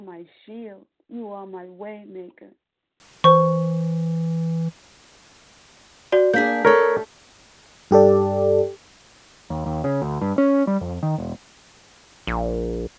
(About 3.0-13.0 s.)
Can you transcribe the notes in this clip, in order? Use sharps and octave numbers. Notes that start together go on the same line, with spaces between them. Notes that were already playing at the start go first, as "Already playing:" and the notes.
E3 C5 C#6
F#4 D5
A#3 D4 G#4 G6 B6
A3 A4 A#4 C#5
G2 G4 A4 D5
D#2
D#2
C#3
D2
G2
C#4
G3
F2
D#3
E1
A#1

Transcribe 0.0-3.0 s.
my shield. You are my waymaker.